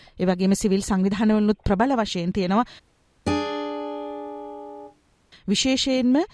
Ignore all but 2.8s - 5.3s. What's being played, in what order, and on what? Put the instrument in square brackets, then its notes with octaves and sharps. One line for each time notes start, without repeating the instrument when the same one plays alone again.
[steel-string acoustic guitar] D4 G#4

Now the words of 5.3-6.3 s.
විශේෂයෙන්ම